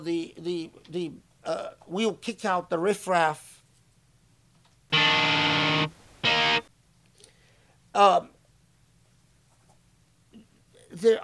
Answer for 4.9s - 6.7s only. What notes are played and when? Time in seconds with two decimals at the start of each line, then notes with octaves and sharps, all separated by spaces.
4.93 D#3 D4
6.25 A#3 D#4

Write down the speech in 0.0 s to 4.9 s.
the the the uh, we'll kick out the riffraff.